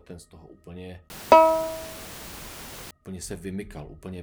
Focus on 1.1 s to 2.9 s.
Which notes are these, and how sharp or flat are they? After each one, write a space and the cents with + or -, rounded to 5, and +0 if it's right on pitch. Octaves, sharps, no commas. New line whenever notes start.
E4 -40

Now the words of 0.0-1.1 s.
ten z toho úplně,